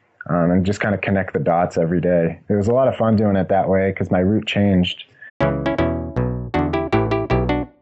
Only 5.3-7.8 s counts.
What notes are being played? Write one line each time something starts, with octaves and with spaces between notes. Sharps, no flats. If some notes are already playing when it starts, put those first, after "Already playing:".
C#2 C#3 E3 C#4 E4
C#4 E4
E2 B2 C#4 E4
B1 B2
E2 D3 D4 F#4
E4 G4
A1 A2 E3 E4 G4
E4 G4
B1 B2 E4 G4
D4 F#4